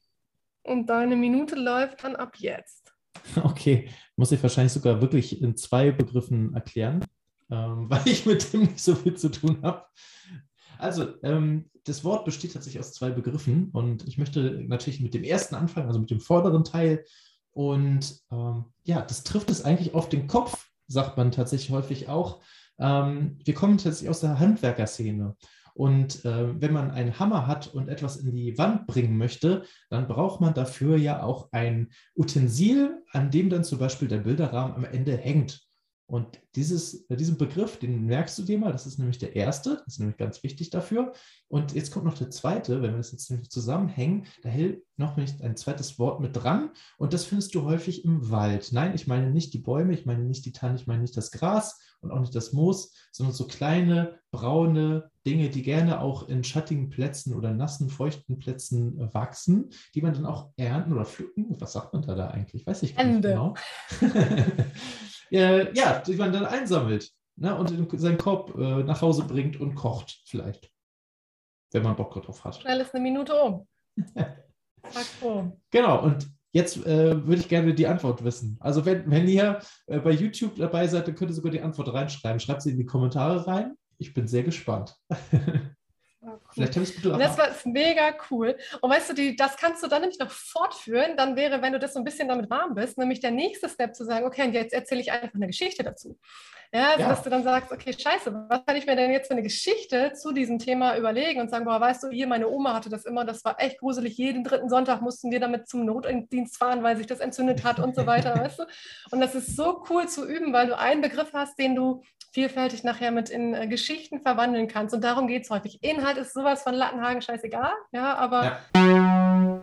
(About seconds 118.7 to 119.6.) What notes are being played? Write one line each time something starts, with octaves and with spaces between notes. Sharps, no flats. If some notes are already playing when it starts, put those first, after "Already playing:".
F#3